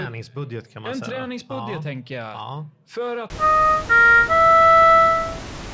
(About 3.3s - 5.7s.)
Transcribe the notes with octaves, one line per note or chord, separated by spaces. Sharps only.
D#5
A#4
E5